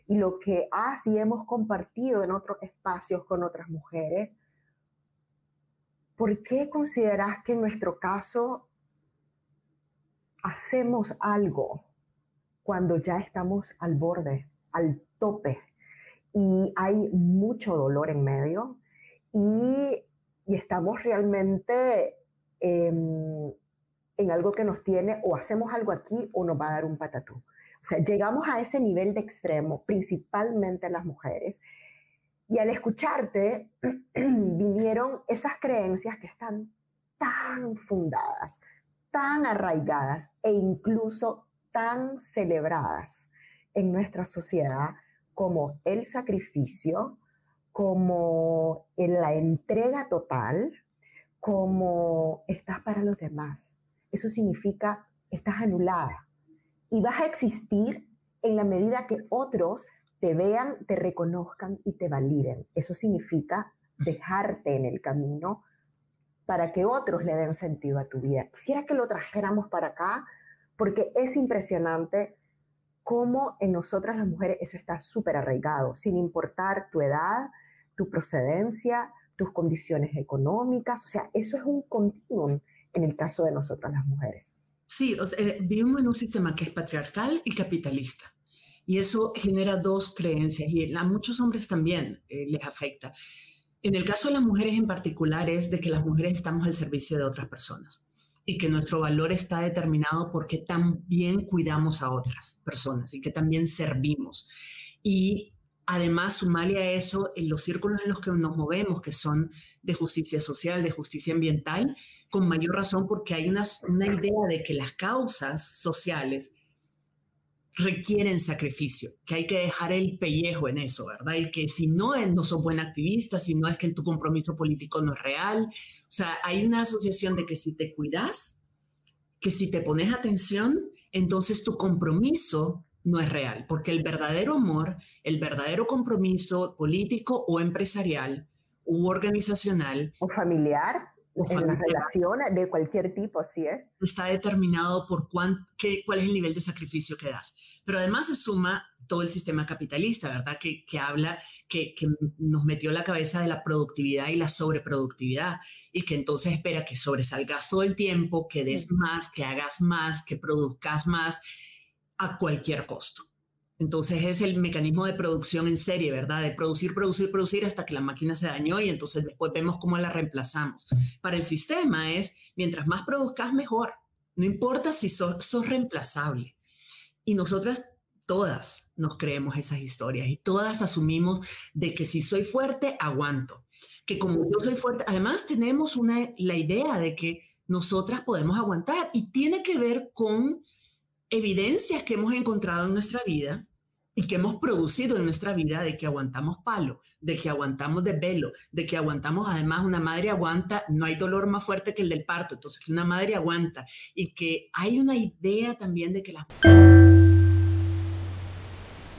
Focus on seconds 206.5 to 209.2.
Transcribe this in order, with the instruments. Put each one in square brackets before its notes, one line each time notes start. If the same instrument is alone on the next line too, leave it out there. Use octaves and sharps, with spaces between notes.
[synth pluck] F#2 E4 G6